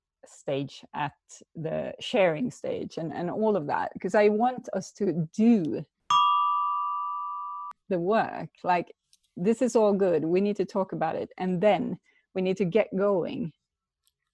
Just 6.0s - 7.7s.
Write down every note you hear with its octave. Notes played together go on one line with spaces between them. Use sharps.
B5 D6 D#6 F7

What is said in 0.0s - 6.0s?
stage at the sharing stage and, and all of that? Because i want us to do